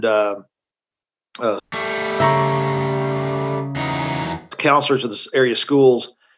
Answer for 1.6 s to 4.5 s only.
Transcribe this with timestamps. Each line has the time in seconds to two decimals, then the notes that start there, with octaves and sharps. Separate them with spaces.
1.73 G3 A3
2.20 C#3 E5 A#5 C#6
3.76 E2 F#3 D#4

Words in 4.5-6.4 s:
counselors of the area schools